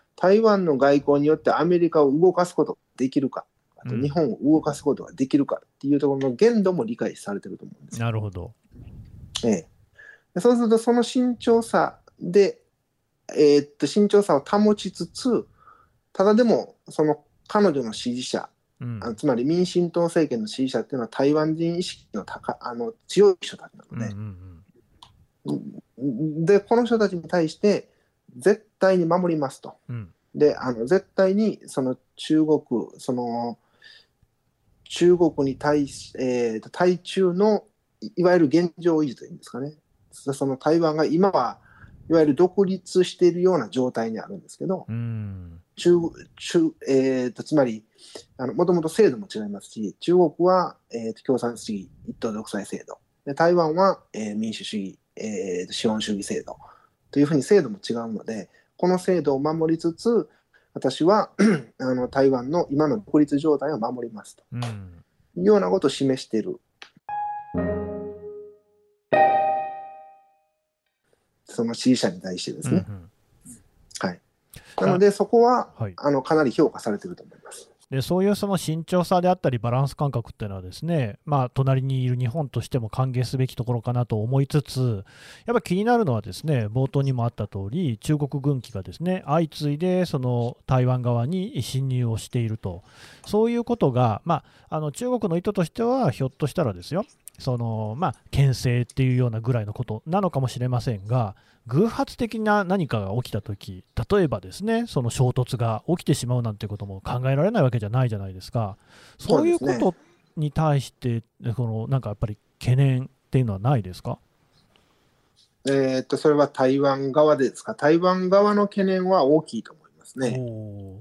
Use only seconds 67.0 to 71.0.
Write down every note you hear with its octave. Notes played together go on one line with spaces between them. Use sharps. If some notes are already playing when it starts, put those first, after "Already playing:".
G#5
F2 G3 D#5
G#4
D#5 G5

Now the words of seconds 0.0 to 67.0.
台湾の外交によってアメリカを動かすことができるか、あとうん日本を動かすことができるかっていうところの限度も理解されてると思うんですよ。なるほど。ええ、でそうすると、その慎重さで、えーっと、慎重さを保ちつつ、ただでも、その彼女の支持者、うん。あつまり民進党政権の支持者っていうのは台湾人意識の高あの強い人たちなうん。うので、ん。で、この人たちに対して、絶対に守りますと。うん。で、あの、絶対に、その中国、その、中国に対し、えーと、対中の、いいわゆる現状維持というんですかね。そその台湾が今は、いわゆる独立しているような状態にあるんですけど、うん。中、中、えーと、つまり、あの、もともと制度も違いますし、中国は、えーと、共産主義一党独裁制度。で、台湾は、えー民主主義、えーと、資本主義制度。というふうに制度も違うので、この制度を守りつつ、私はあの台湾の今の独立状態を守りますとうん。いうようなことを示している、